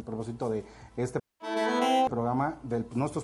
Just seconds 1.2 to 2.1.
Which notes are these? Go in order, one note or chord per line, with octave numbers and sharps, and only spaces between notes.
A3 E4
A3
B3
C4